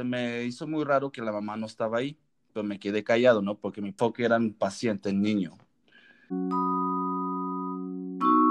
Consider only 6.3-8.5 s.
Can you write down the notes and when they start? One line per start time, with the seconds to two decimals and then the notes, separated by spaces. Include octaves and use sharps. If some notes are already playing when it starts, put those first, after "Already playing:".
Already playing: F#3 C#4 F#4
6.51 B5 D#6
8.21 B3 D#4 F#4 C#6 E6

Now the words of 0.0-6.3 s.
me hizo muy raro que la mamá no estaba ahí, pero me quedé callado, ¿no? Porque mi enfoque era mi paciente, el niño.